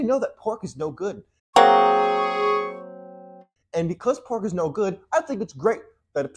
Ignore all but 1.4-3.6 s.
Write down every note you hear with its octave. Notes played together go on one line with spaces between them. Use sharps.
F#3 A#3 C4 G#4 C#6